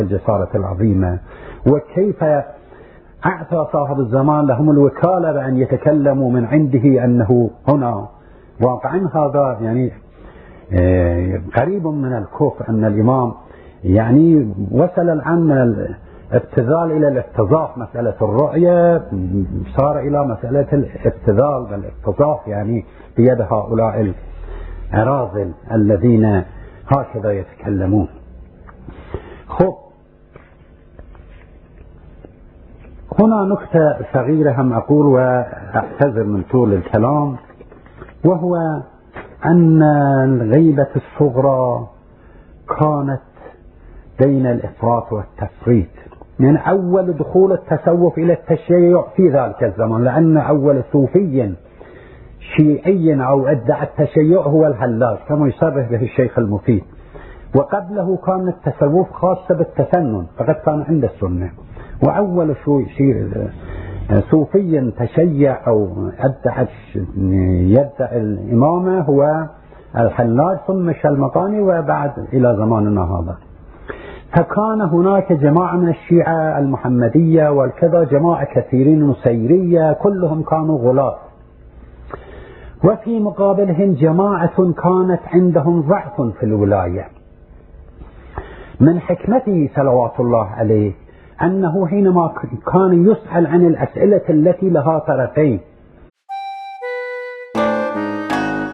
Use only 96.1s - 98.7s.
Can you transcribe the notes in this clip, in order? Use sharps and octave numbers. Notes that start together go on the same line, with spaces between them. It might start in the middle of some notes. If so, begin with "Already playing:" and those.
G5
B4
A2 E3 D4 C5
G#2 D#4
G#1 C#3 F#4